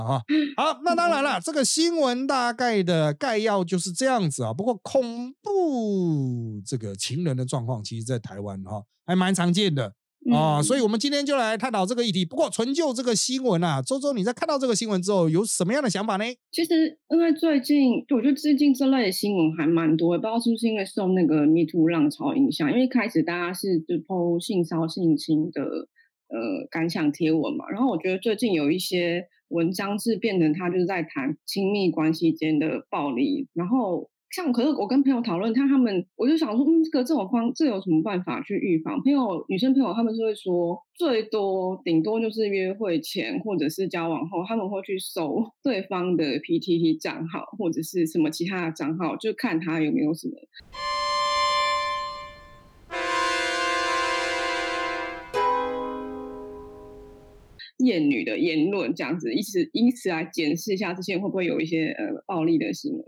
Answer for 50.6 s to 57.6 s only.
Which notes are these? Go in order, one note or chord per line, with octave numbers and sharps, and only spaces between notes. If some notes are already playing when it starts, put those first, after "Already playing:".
D5 C6
E4 F4 G4 B4 C5
C4 D#4 G#4 B4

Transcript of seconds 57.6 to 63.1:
艳女的言论这样子，以此以此来检视一下这些会不会有一些呃暴力的行为。